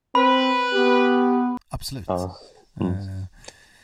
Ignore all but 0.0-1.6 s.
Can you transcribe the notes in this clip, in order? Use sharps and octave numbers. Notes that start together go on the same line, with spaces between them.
C4 B4 B5
B3 G4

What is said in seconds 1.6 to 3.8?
Absolut. Ja. Mm. Eh,